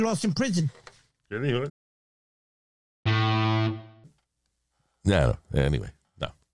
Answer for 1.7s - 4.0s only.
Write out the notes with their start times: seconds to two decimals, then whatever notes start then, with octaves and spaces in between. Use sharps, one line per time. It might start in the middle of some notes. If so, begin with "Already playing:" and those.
3.06 A2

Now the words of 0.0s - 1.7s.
lost in prison.